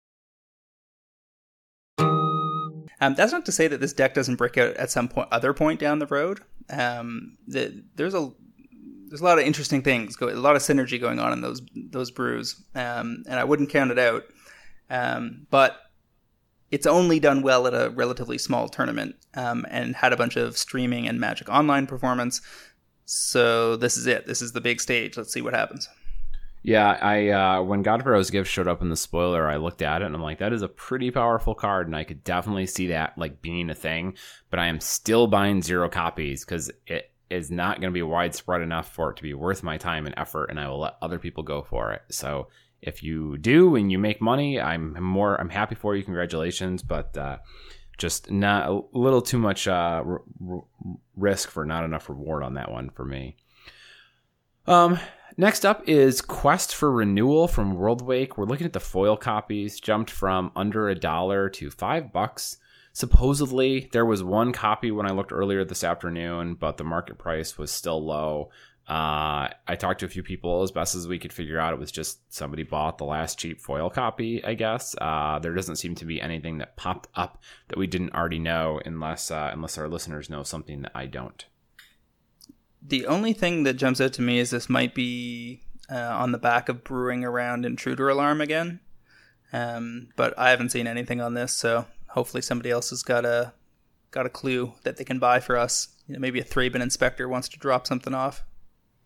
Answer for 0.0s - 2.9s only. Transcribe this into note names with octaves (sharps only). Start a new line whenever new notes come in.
D#3 E3 G3 D#6